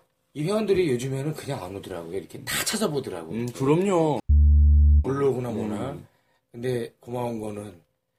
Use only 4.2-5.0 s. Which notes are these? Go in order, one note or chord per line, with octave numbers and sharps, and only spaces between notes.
D2